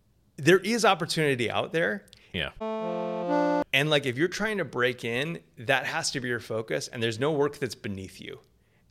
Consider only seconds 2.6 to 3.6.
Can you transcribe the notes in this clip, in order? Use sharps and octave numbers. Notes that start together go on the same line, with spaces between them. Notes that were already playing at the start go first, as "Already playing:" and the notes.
Already playing: A3
F3
D4